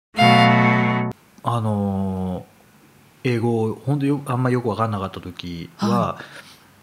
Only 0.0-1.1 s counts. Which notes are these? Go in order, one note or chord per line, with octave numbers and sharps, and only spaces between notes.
B2 F#3 A3 F5